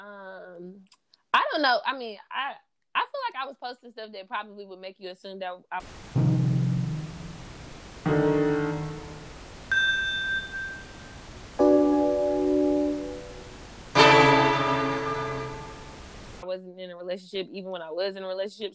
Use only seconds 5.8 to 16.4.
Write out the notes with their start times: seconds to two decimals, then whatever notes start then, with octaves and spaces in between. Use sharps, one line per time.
6.16 C3 D#3 F3
8.06 D3 D#3
9.72 G6
11.59 D4 F#4 B4 D5 G#5
13.95 C3 E4 A4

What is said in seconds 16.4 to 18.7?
wasn't in a relationship, even when I was in a relationship.